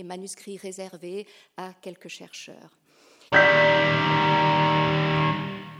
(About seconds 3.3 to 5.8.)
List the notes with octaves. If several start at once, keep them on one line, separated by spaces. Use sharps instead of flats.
D#3 G3 D5 G6 B6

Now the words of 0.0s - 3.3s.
manuscrits réservés à quelques chercheurs.